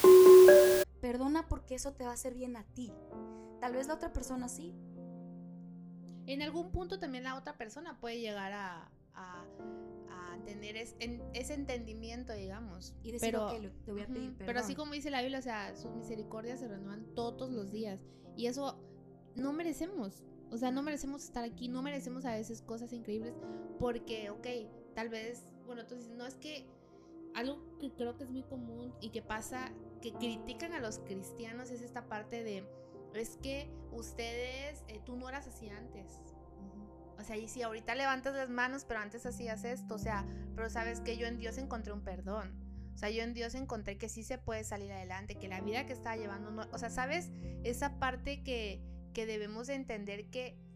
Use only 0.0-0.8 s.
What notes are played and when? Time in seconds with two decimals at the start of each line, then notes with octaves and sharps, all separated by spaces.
0.04 F#4
0.26 F#4
0.48 D5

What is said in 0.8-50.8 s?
perdona porque eso te va a hacer bien a ti. Tal vez la otra persona sí. En algún punto también la otra persona puede llegar a, a, a tener es- en- ese entendimiento, digamos. Y decir, pero, "Ok, lo- te voy a pedir perdón. Pero así como dice la Biblia, o sea, sus misericordias se renuevan todos los días. Y eso no merecemos. O sea, no merecemos estar aquí, no merecemos a veces cosas increíbles porque, ok, tal vez, bueno, tú dices, no es que algo que creo que es muy común y que pasa, que critican a los cristianos es esta parte de, es que ustedes, eh, tú no eras así antes. O sea, y si ahorita levantas las manos, pero antes hacías esto, o sea, pero sabes que yo en Dios encontré un perdón. O sea, yo en Dios encontré que sí se puede salir adelante, que la vida que estaba llevando, no, o sea, sabes, esa parte que, que debemos de entender que